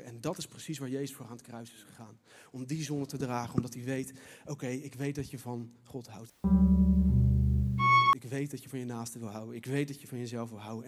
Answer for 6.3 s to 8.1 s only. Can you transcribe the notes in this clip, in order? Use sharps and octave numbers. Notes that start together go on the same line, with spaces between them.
D2 F#3 G3
B2
C#6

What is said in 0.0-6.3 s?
En dat is precies waar Jezus voor aan het kruis is gegaan. Om die zonde te dragen. Omdat hij weet, oké, ik weet dat je van God houdt.